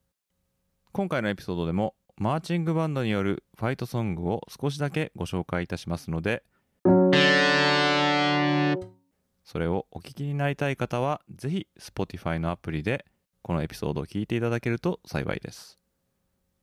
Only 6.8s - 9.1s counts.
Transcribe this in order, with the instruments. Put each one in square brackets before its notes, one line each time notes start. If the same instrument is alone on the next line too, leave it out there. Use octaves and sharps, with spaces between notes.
[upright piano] F#3 C#4
[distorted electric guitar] D3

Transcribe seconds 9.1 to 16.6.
それをお聞きになりたい方はぜひ Spotify のアプリで このエピソードを聞いていただけると幸いです。